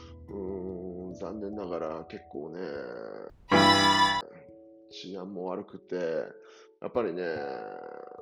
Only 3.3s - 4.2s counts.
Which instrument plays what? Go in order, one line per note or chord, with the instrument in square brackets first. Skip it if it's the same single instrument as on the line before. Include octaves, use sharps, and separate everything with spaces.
[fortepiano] G2 E3 [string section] B5 A6